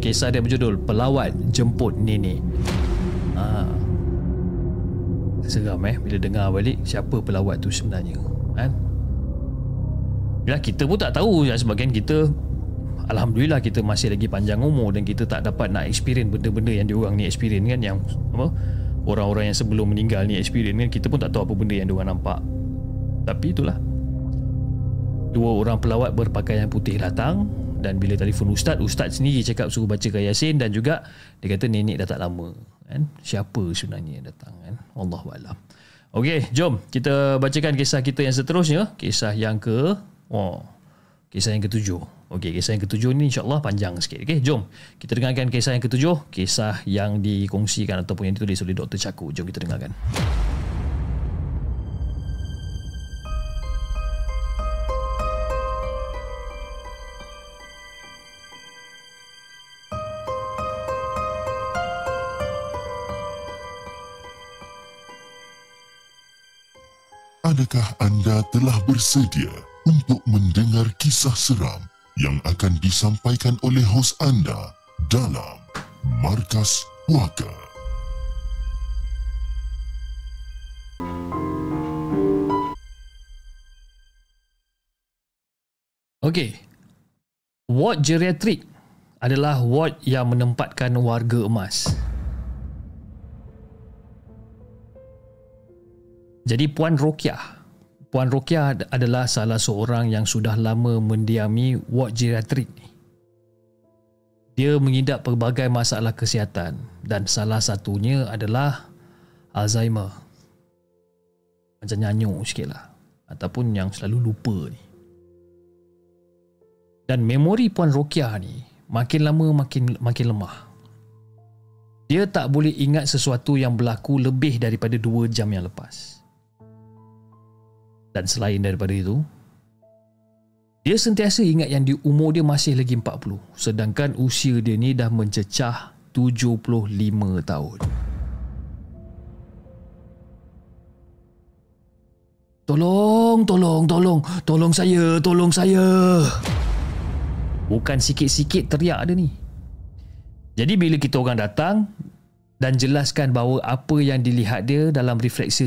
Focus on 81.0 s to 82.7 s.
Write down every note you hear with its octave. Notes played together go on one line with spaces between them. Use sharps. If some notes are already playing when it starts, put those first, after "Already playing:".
Already playing: F2 B5
C3 D#3 C6
D#2
D3 G3
B5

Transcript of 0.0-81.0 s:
kisah dia berjudul Pelawat Jemput Nenek. Ha. Seram eh? Bila dengar balik Siapa pelawat tu sebenarnya kan? Ya kita pun tak tahu. Ya, Sebagian kita Alhamdulillah kita masih lagi panjang umur Dan kita tak dapat nak experience Benda-benda yang diorang ni experience kan? Yang apa Orang-orang yang sebelum meninggal ni experience kan? Kita pun tak tahu apa benda yang diorang nampak tapi itulah Dua orang pelawat berpakaian putih datang Dan bila telefon ustaz Ustaz sendiri cakap suruh baca Yasin Dan juga Dia kata nenek dah tak lama kan? Siapa sebenarnya yang datang kan? Allahualam Okey, jom kita bacakan kisah kita yang seterusnya Kisah yang ke oh, Kisah yang ketujuh Okey, kisah yang ketujuh ni insyaAllah panjang sikit Okey, jom kita dengarkan kisah yang ketujuh Kisah yang dikongsikan ataupun yang ditulis oleh Dr. Caku Jom kita dengarkan Adakah anda telah bersedia untuk mendengar kisah seram yang akan disampaikan oleh hos anda dalam Markas Puaka?